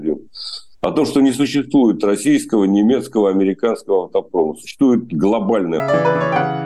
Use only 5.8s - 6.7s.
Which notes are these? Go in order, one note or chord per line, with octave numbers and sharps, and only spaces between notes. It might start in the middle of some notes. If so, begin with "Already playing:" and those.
Already playing: C#3 E5
D5
E3
B4
E3
C#5
G5
C#3 F#5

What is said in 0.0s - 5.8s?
Дим, о том, что не существует российского, немецкого, американского автопрома. Существует глобальный